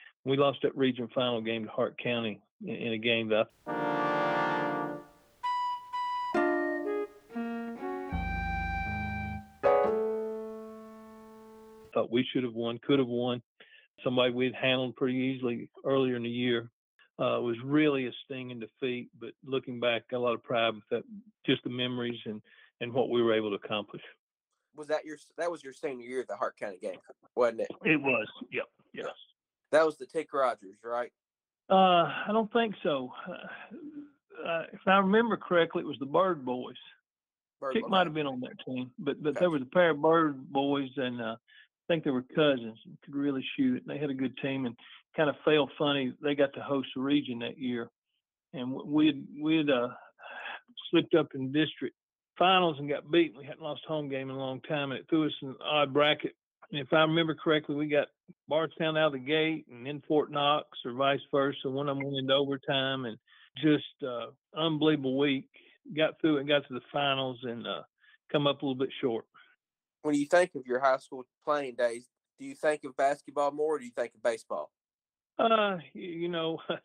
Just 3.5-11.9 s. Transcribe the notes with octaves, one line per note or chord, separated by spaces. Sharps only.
D3 D#3 F3 G3 A#3 D4
B5
B5
D4 F4 D#5
G#4
A#3
C#4 F#4
G#1 D#2 F3 G5
D#2 G#2
G#4 B4 C#5 D5 F#5
A3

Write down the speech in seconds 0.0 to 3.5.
we lost that region final game to Hart County in, in a game that I